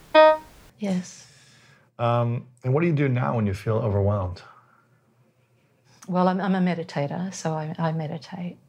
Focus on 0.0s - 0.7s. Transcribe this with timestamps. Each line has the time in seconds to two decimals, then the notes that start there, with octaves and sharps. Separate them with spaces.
0.15 D#4